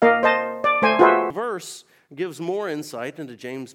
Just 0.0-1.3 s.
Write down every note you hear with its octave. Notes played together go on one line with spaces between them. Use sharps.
A#3 A#4 D#5 F5
C5 D#5 A5
D5
A3 C5 G#5
F4 F#4 G#4 B4 C5 E5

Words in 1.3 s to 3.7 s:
verse gives more insight into James'